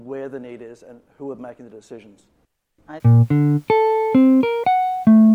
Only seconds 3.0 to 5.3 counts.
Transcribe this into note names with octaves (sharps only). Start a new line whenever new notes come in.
A#2
D3
A4
C4
A#4
F#5
A3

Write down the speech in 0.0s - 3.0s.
where the need is and who are making the decisions. I